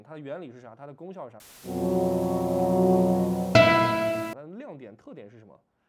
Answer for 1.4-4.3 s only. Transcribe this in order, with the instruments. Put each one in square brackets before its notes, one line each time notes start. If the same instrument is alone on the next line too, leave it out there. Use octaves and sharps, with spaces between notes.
[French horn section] F2 B2 F#3
[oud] E4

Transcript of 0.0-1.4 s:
它的原理是啥？它的功效是啥？